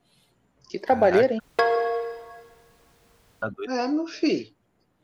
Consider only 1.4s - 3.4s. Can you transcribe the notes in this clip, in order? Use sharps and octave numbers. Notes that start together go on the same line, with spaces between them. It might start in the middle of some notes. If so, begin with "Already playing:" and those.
A#4 F5 C#6 G#6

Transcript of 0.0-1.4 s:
Que trabalheira, hein?